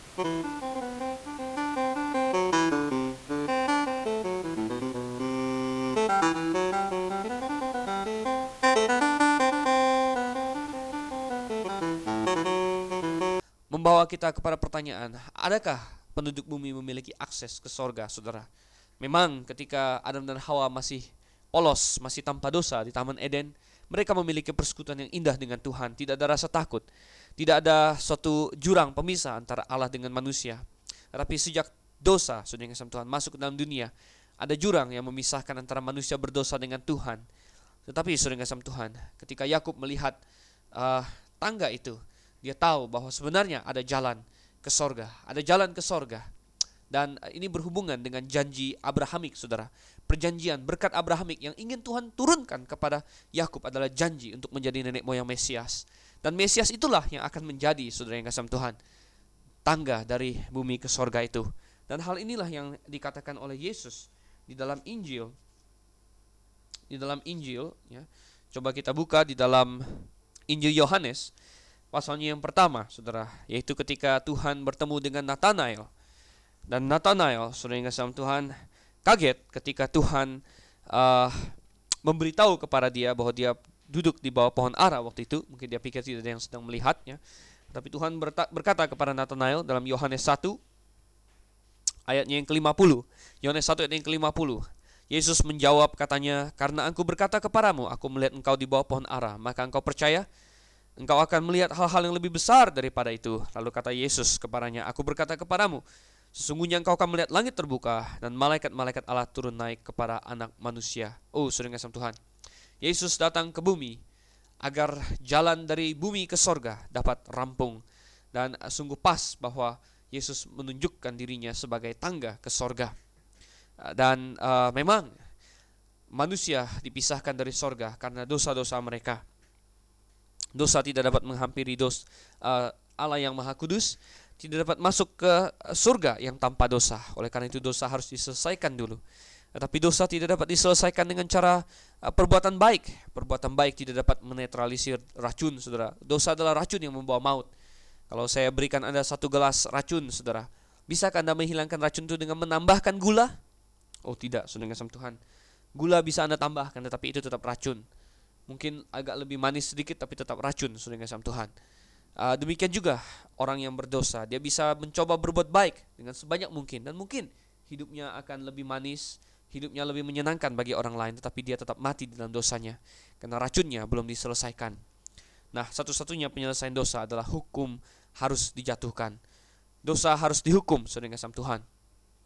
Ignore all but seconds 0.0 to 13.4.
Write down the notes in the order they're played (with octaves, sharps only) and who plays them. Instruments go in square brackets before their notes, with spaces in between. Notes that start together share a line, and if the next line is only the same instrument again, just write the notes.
[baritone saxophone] F#3
E3
D4
C4
C4
B3
C4
D4
C4
D4
C4
D4
C4
F#3
E3
D3
C3
D3
C4
D4
C4
A3
F#3
E3
A2
B2
C3
B2
C3
A3
G3
E3
E3
F#3
G3
F#3
G3
A3
B3
C4
D4
C4
B3
G3
A3
C4
C4
A3
B3
D4
D4
C4
D4
C4
B3
C4
D4
D4
C4
D4
C4
B3
A3
F#3
G3
E3
A2
F#3
E3
F#3
F#3
E3
F#3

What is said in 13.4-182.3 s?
membawa kita kepada pertanyaan, adakah penduduk bumi memiliki akses ke sorga, saudara? Memang ketika Adam dan Hawa masih polos, masih tanpa dosa di Taman Eden, mereka memiliki persekutuan yang indah dengan Tuhan, tidak ada rasa takut, tidak ada suatu jurang pemisah antara Allah dengan manusia. Tetapi sejak dosa, saudara yang Tuhan, masuk ke dalam dunia, ada jurang yang memisahkan antara manusia berdosa dengan Tuhan. Tetapi saudara yang Tuhan, ketika Yakub melihat uh, tangga itu, dia tahu bahwa sebenarnya ada jalan ke sorga, ada jalan ke sorga. Dan ini berhubungan dengan janji Abrahamik, saudara. Perjanjian berkat Abrahamik yang ingin Tuhan turunkan kepada Yakub adalah janji untuk menjadi nenek moyang Mesias. Dan Mesias itulah yang akan menjadi, saudara yang kasih Tuhan, tangga dari bumi ke sorga itu. Dan hal inilah yang dikatakan oleh Yesus di dalam Injil. Di dalam Injil, ya. Coba kita buka di dalam Injil Yohanes pasalnya yang pertama, saudara, yaitu ketika Tuhan bertemu dengan Nathanael dan Nathanael, yang kasih Tuhan, kaget ketika Tuhan uh, memberitahu kepada dia bahwa dia duduk di bawah pohon ara waktu itu. Mungkin dia pikir tidak ada yang sedang melihatnya. Tapi Tuhan berkata kepada Nathanael dalam Yohanes 1 ayatnya yang ke-50. Yohanes 1 ayat yang ke-50. Yesus menjawab katanya, "Karena aku berkata kepadamu, aku melihat engkau di bawah pohon ara, maka engkau percaya? Engkau akan melihat hal-hal yang lebih besar daripada itu." Lalu kata Yesus kepadanya, "Aku berkata kepadamu, Sesungguhnya engkau akan melihat langit terbuka dan malaikat-malaikat Allah turun naik kepada anak manusia. Oh, sering kasih Tuhan. Yesus datang ke bumi agar jalan dari bumi ke sorga dapat rampung. Dan sungguh pas bahwa Yesus menunjukkan dirinya sebagai tangga ke sorga. Dan uh, memang manusia dipisahkan dari sorga karena dosa-dosa mereka. Dosa tidak dapat menghampiri dos uh, Allah yang Maha Kudus tidak dapat masuk ke eh, surga yang tanpa dosa. Oleh karena itu dosa harus diselesaikan dulu. Tetapi dosa tidak dapat diselesaikan dengan cara eh, perbuatan baik. Perbuatan baik tidak dapat menetralisir racun, saudara. Dosa adalah racun yang membawa maut. Kalau saya berikan Anda satu gelas racun, saudara, bisakah Anda menghilangkan racun itu dengan menambahkan gula? Oh tidak, saudara sama Tuhan. Gula bisa Anda tambahkan, tetapi itu tetap racun. Mungkin agak lebih manis sedikit, tapi tetap racun, saudara sama Tuhan. Uh, demikian juga orang yang berdosa, dia bisa mencoba berbuat baik dengan sebanyak mungkin dan mungkin hidupnya akan lebih manis, hidupnya lebih menyenangkan bagi orang lain, tetapi dia tetap mati dalam dosanya karena racunnya belum diselesaikan. Nah, satu-satunya penyelesaian dosa adalah hukum harus dijatuhkan. Dosa harus dihukum sedang sama Tuhan.